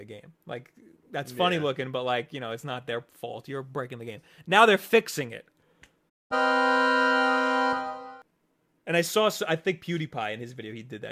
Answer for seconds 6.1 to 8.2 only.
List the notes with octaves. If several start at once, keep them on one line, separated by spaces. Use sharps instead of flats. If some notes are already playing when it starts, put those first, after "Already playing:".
C4 B4 D#5 G5 F6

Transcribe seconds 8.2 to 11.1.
And I saw, I think PewDiePie in his video, he did that.